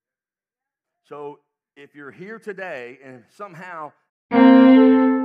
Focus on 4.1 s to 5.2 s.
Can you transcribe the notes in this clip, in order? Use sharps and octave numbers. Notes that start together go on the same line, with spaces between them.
A#3 C4
A4